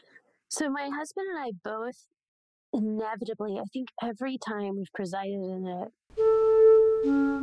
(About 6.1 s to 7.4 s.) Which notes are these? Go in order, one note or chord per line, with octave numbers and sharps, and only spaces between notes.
A4
C#4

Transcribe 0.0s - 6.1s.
So my husband and I both inevitably, I think every time we've presided in a